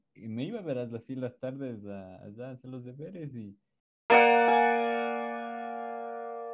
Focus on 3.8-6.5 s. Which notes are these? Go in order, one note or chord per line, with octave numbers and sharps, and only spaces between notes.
A#3 D5 F#5
G#5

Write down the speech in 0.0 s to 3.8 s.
y me iba, verás, así las tardes a, allá a hacer los deberes y,